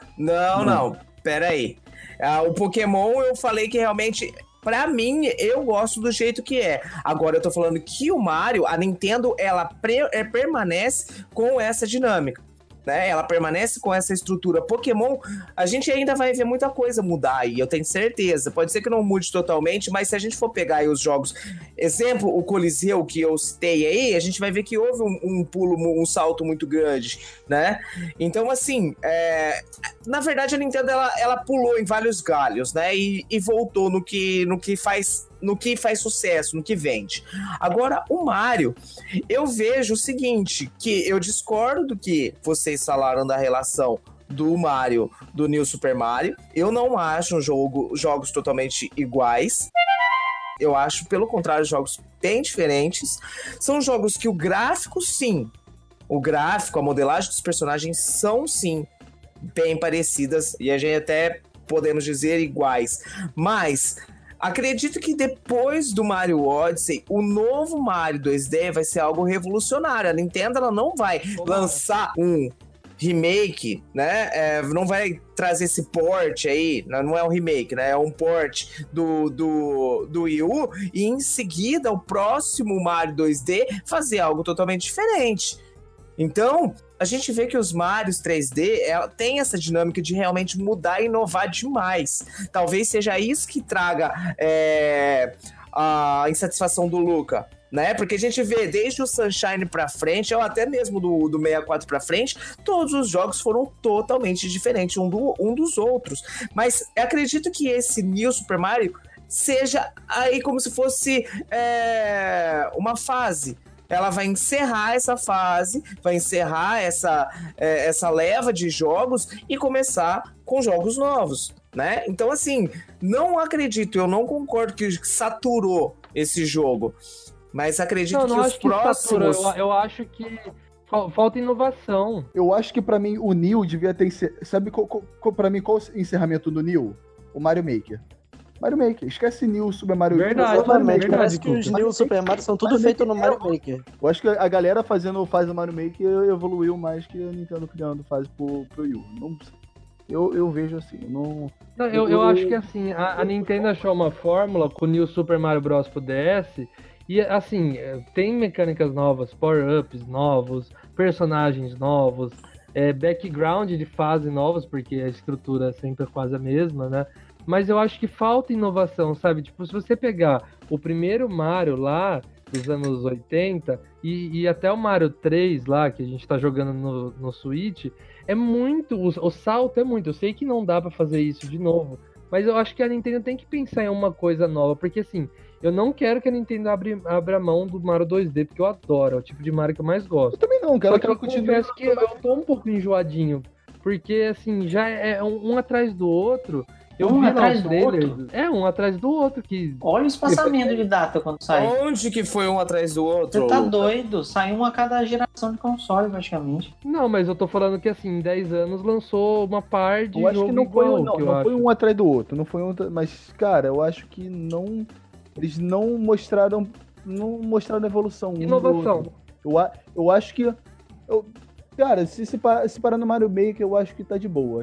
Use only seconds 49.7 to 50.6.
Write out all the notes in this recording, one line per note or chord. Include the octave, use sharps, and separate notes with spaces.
F5
G5
B5
C6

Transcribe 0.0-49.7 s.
Não, não. Pera aí. Ah, o Pokémon eu falei que realmente. Pra mim, eu gosto do jeito que é. Agora eu tô falando que o Mario, a Nintendo, ela pre- é, permanece com essa dinâmica. Né? Ela permanece com essa estrutura. Pokémon, a gente ainda vai ver muita coisa mudar aí, eu tenho certeza. Pode ser que não mude totalmente, mas se a gente for pegar aí os jogos, exemplo, o Coliseu que eu citei aí, a gente vai ver que houve um, um pulo, um salto muito grande, né? Então, assim, é, na verdade, a Nintendo ela, ela pulou em vários galhos, né? E, e voltou no que, no que faz no que faz sucesso, no que vende. Agora, o Mario, eu vejo o seguinte, que eu discordo do que vocês falaram da relação do Mario, do New Super Mario. Eu não acho um jogo, jogos totalmente iguais.